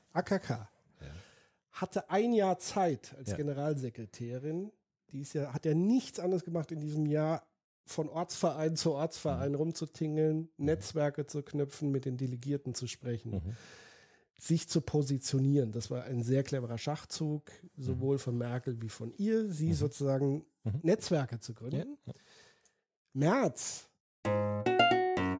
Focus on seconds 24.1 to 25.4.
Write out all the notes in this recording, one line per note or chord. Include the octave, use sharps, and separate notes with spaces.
G#2
F#4
F5
F#4
F#2